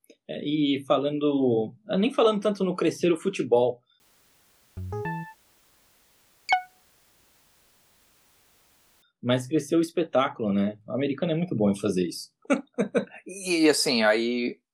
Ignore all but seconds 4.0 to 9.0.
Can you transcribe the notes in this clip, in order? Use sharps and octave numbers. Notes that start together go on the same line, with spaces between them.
F#2
A2 G#4
E3 A5
F#5 C#7